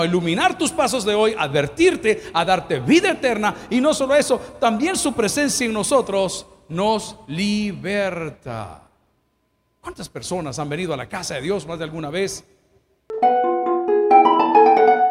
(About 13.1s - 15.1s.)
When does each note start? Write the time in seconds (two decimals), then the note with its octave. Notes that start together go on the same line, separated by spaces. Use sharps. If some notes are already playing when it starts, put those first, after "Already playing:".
Already playing: A4
13.22 B4 F#5
13.44 F4
13.66 F4
13.88 G#4
14.10 E4 G5
14.25 B5
14.32 E4
14.39 A5
14.55 A4 G#5
14.66 G5
14.77 A4 F#5
14.87 F#5